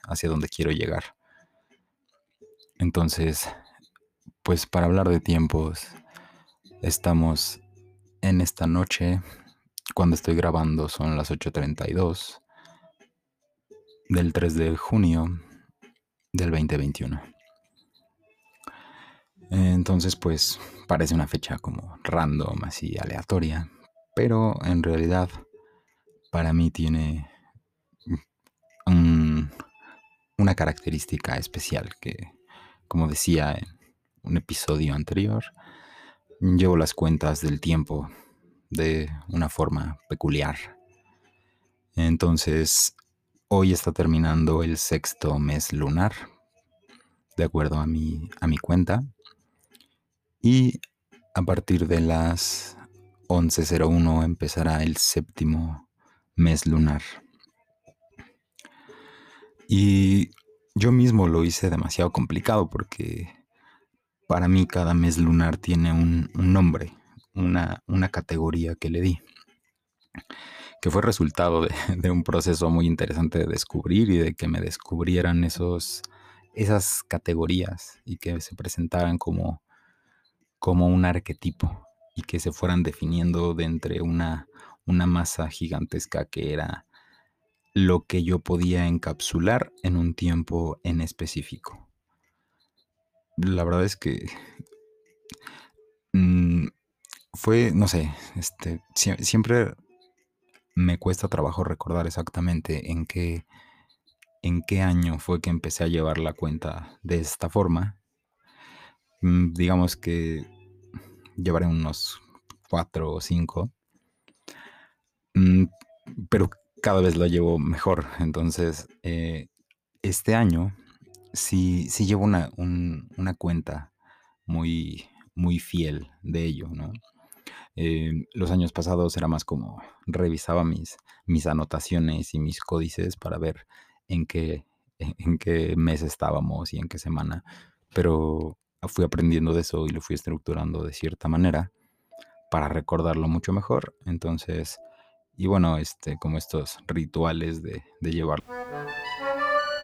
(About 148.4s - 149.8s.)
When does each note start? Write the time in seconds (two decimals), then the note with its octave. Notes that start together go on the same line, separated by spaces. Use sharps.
148.48 B3
148.70 D3
148.87 A5
149.04 B5
149.20 C#4
149.38 D5
149.57 F#6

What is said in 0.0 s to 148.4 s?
hacia donde quiero llegar. Entonces, pues para hablar de tiempos, estamos en esta noche, cuando estoy grabando son las 8.32 del 3 de junio del 2021. Entonces, pues parece una fecha como random, así aleatoria, pero en realidad para mí tiene una característica especial que, como decía en un episodio anterior, llevo las cuentas del tiempo de una forma peculiar. Entonces, hoy está terminando el sexto mes lunar, de acuerdo a mi, a mi cuenta. Y a partir de las 11.01 empezará el séptimo mes lunar. Y yo mismo lo hice demasiado complicado porque para mí cada mes lunar tiene un, nombre, una, categoría que le di, que fue resultado de, un proceso muy interesante de descubrir y de que me descubrieran esos, esas categorías y que se presentaran como, como un arquetipo y que se fueran definiendo de entre una, una masa gigantesca que era lo que yo podía encapsular en un tiempo en específico. La verdad es que mm, fue, no sé, este, siempre me cuesta trabajo recordar exactamente en qué, en qué año fue que empecé a llevar la cuenta de esta forma. Mm, digamos que llevaré unos cuatro o cinco. Mm, pero cada vez lo llevo mejor. Entonces, eh, este año sí, sí llevo una, cuenta muy, muy fiel de ello, ¿no? Eh, los años pasados era más como revisaba mis, mis anotaciones y mis códices para ver en qué, en qué mes estábamos y en qué semana, pero fui aprendiendo de eso y lo fui estructurando de cierta manera para recordarlo mucho mejor. Entonces, y bueno, este, como estos rituales de, llevar